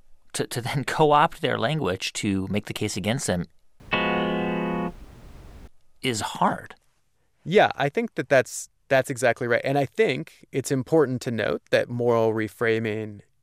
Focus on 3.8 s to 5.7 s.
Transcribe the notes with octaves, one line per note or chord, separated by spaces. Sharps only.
F3 G#3 B3 F#4